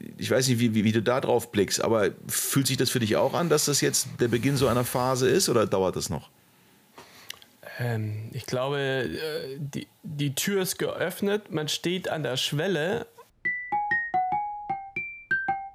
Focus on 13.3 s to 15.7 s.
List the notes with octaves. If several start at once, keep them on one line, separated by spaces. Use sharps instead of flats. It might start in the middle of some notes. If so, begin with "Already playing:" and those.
B6
G#5
A#6
F#5
G#5
G5
D7
G6
G5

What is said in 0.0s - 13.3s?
ich weiß nicht, wie, wie, wie, du da drauf blickst, aber fühlt sich das für dich auch an, dass das jetzt der Beginn so einer Phase ist oder dauert das noch? Ähm, ich glaube, äh, die, die Tür ist geöffnet, man steht an der Schwelle,